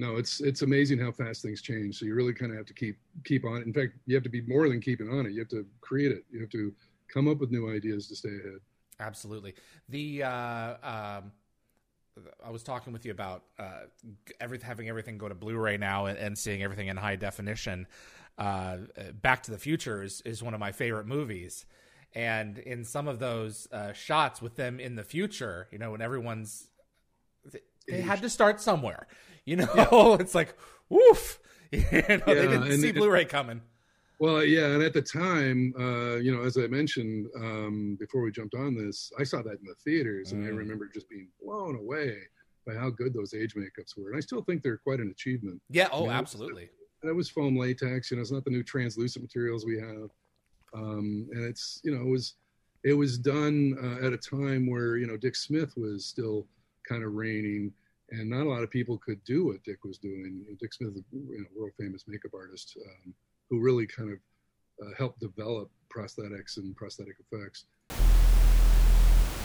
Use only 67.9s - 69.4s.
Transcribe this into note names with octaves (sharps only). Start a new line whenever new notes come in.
E1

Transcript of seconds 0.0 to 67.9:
No, it's it's amazing how fast things change. So you really kind of have to keep keep on. it. In fact, you have to be more than keeping on it. You have to create it. You have to come up with new ideas to stay ahead. Absolutely. The uh, um, I was talking with you about uh, every, having everything go to Blu-ray now and, and seeing everything in high definition. Uh, Back to the Future is, is one of my favorite movies, and in some of those uh, shots with them in the future, you know, when everyone's they, had to start somewhere. You know, it's like woof. You know, they didn't see it- Blu-ray coming. Well, yeah, and at the time, uh, you know, as I mentioned um, before we jumped on this, I saw that in the theaters, and I Mm. remember just being blown away by how good those age makeups were. And I still think they're quite an achievement. Yeah. Oh, Yeah. absolutely. That was foam latex, you know, it's not the new translucent materials we have, um, and it's you know it was it was done uh, at a time where you know Dick Smith was still kind of reigning, and not a lot of people could do what Dick was doing. Dick Smith, you know, world famous makeup artist, um, who really kind of uh, helped develop prosthetics and prosthetic effects.